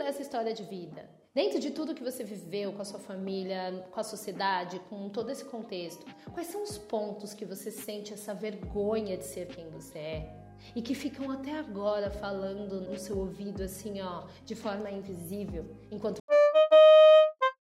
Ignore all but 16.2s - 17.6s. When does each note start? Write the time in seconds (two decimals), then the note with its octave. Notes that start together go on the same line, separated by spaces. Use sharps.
16.31 D5
16.54 D#5
16.72 D#5
17.42 C5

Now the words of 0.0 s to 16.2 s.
dessa história de vida, dentro de tudo que você viveu com a sua família, com a sociedade, com todo esse contexto. Quais são os pontos que você sente essa vergonha de ser quem você é? E que ficam até agora falando no seu ouvido assim, ó, de forma invisível, enquanto